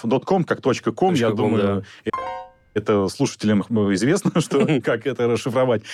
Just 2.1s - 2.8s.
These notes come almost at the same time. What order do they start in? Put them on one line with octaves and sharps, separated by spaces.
C6 C5 F#5 A#5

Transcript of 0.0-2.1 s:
Дотком как точка ком, я думаю, да.